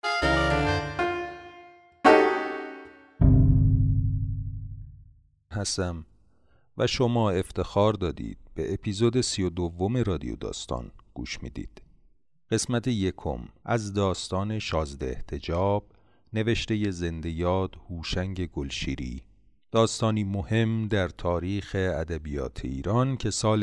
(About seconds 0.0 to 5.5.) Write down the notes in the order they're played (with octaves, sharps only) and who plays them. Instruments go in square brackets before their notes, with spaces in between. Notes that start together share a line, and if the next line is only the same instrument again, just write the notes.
[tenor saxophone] G#4 [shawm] F5
[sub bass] C#2 [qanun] C#3 E3 F5 [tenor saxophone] D#4 [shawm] A#4
[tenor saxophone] D5
[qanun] D3 [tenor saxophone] D4
[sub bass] F#2 [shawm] C5
[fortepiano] F4
C#4 D#4 F#4 G4 A4
[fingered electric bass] D1 G1 C3